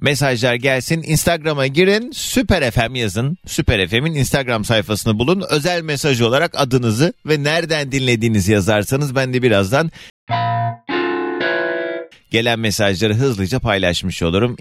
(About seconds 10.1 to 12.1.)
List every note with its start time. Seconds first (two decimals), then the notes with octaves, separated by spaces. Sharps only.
10.29 A#2 F5 B5
10.89 C#4 D#4 F4 F#4 A4
11.41 E4 F4 B4 C#5